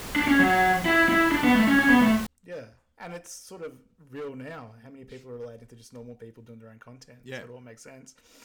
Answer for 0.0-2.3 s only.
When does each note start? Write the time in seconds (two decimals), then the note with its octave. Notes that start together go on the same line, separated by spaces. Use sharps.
0.16 D4
0.28 C#4
0.39 F#3
0.85 E4
1.09 E4
1.32 D4
1.44 B3
1.55 A3
1.67 C#4
1.79 C#4
1.90 B3
2.02 A3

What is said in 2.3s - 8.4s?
yeah, and it's sort of real now. How many people are related to just normal people doing their own content? Yeah. so it all makes sense.